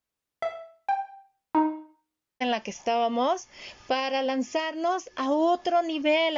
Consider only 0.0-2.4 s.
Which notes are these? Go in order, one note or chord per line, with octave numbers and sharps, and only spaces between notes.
E5
G5
D#4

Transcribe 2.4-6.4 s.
en la que estábamos para lanzarnos a otro nivel,